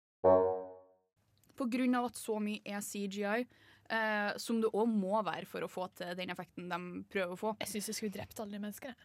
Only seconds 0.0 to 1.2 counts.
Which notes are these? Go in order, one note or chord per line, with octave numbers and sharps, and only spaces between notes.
F#2